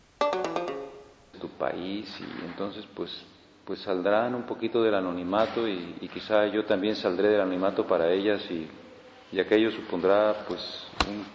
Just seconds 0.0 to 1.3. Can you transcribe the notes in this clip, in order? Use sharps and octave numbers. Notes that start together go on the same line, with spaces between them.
D4
F#3
E3
F3
C#3